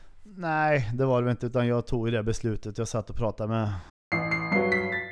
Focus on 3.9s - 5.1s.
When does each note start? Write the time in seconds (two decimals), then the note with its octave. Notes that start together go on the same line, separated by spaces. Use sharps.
4.12 A1 C7
4.31 C7
4.51 G2 F#3 C7
4.72 B6
4.92 A6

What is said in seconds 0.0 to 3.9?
Nej, det var det inte. Utan jag tog ju det beslutet. Jag satt och pratade med